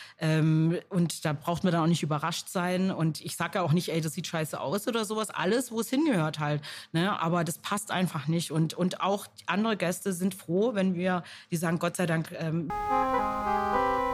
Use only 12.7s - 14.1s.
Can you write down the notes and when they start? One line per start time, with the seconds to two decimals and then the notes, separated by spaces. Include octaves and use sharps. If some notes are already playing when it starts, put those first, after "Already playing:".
Already playing: G#4
12.90 C4
13.13 B4
13.17 G#3 G#4
13.46 G4
13.73 C4 B4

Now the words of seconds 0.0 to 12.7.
ähm, und da braucht man dann auch nicht überrascht sein. Und ich sage ja auch nicht, ey, das sieht scheiße aus oder sowas. Alles, wo es hingehört halt. Ne? Aber das passt einfach nicht. Und und auch andere Gäste sind froh, wenn wir, die sagen, Gott sei Dank, ähm,